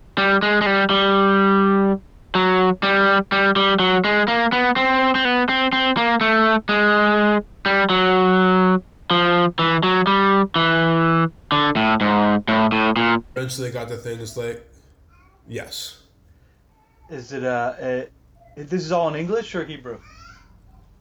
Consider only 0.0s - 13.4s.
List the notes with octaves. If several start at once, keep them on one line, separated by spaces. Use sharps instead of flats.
G3
G#3
G#3
G3
G3
F#3
G3
G3
G3
F#3
G#3
A#3
B3
C4
C4
B3
C4
C4
A#3
A3
G#3
G3
F#3
F3
E3
F#3
G3
E3
D3
A2
G#2
A2
A2
A#2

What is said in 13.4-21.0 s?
eventually got the thing. It's like, yes, Is it uh, uh this is all in English or Hebrew?